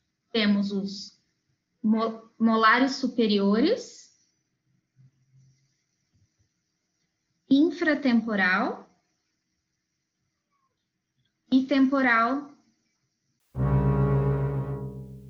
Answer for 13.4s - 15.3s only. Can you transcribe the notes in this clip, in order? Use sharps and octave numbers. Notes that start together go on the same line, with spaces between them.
C2 C#3